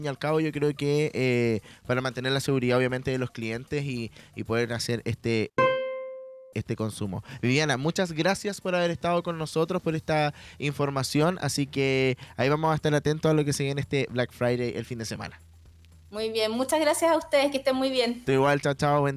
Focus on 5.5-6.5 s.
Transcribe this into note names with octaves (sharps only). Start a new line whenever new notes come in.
C5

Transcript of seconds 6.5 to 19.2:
este consumo. Viviana, muchas gracias por haber estado con nosotros, por esta información, así que ahí vamos a estar atentos a lo que se viene este Black Friday el fin de semana. Muy bien, muchas gracias a ustedes, que estén muy bien. Tú igual, chao, chao, buen